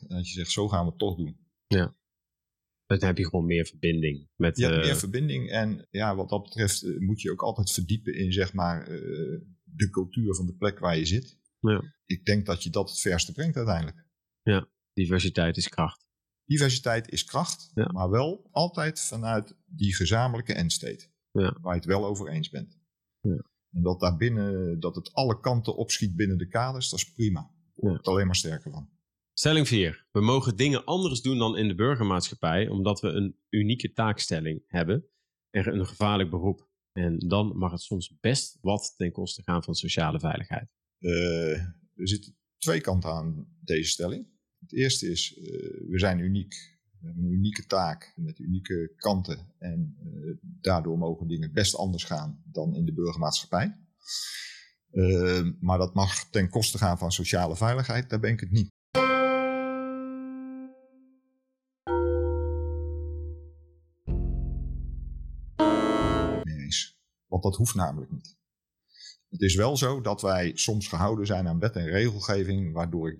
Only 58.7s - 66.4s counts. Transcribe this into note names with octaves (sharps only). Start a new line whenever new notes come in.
C4 C6
D#2 F4 B4 A#5
F1 C2 F2
F2 A2 C#3 A3 D#4
A1 D#2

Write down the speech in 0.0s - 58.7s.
En dat je zegt, zo gaan we het toch doen. Ja. Dan heb je gewoon meer verbinding. Met, ja, uh... meer verbinding. En ja, wat dat betreft moet je ook altijd verdiepen in zeg maar de cultuur van de plek waar je zit. Ja. Ik denk dat je dat het verste brengt uiteindelijk. Ja, diversiteit is kracht. Diversiteit is kracht, ja. maar wel altijd vanuit die gezamenlijke endstate. Ja. Waar je het wel over eens bent. Ja. En dat daar binnen, dat het alle kanten opschiet binnen de kaders, dat is prima. Daar wordt ja. alleen maar sterker van. Stelling 4. We mogen dingen anders doen dan in de burgermaatschappij, omdat we een unieke taakstelling hebben en een gevaarlijk beroep. En dan mag het soms best wat ten koste gaan van sociale veiligheid. Uh, er zitten twee kanten aan deze stelling. Het eerste is, uh, we zijn uniek. We hebben een unieke taak met unieke kanten. En uh, daardoor mogen dingen best anders gaan dan in de burgermaatschappij. Uh, maar dat mag ten koste gaan van sociale veiligheid, daar ben ik het niet